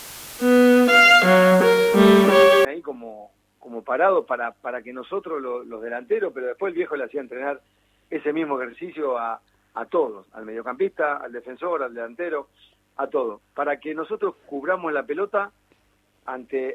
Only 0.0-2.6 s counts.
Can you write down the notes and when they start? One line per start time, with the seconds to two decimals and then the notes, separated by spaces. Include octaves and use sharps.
0.41 B3
0.90 F5
1.25 F#3
1.64 A#4
1.94 G3 A3
2.30 G4 C#5